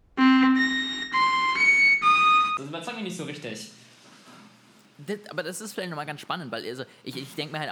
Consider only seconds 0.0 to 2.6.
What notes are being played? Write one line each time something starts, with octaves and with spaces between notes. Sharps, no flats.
C4
A#6
C6
C#7
D#6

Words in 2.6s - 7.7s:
Das überzeugt mich nicht so richtig. Das, aber das ist vielleicht nochmal ganz spannend, weil also ich, ich denke mir halt